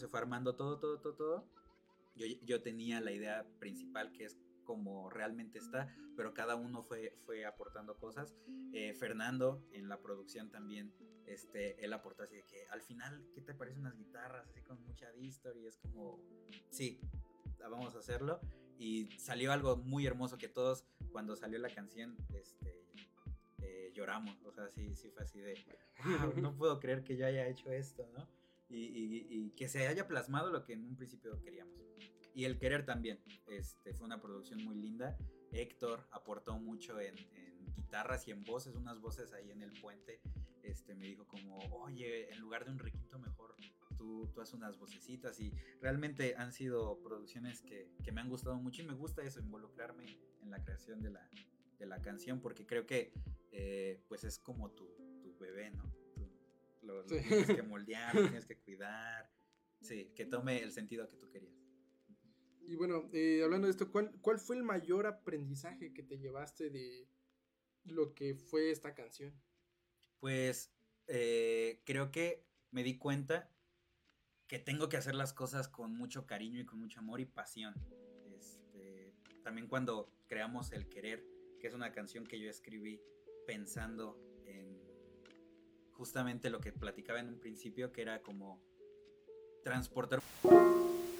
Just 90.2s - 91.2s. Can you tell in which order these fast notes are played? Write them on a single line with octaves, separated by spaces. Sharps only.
F#4 D#5 F4 G#4